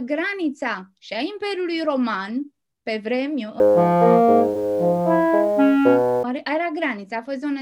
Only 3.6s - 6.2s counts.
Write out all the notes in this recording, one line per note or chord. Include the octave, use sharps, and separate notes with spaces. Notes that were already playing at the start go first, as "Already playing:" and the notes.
Already playing: G#2
F3
A#3
G#2
G#2
F3
E4
G#3
C#4
B2